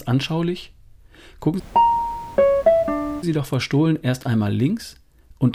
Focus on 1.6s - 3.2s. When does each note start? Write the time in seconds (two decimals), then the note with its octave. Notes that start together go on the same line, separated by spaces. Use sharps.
1.76 A#5
2.38 C#5
2.66 E5
2.88 D4